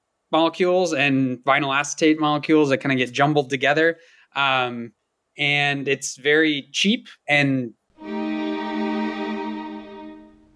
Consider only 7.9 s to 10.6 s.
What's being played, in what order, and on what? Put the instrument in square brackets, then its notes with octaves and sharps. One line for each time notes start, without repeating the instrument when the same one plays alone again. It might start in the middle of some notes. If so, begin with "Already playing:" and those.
[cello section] A3 G4 [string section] D#4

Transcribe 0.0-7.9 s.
molecules and vinyl acetate molecules that kind of get jumbled together. Um, and it's very cheap and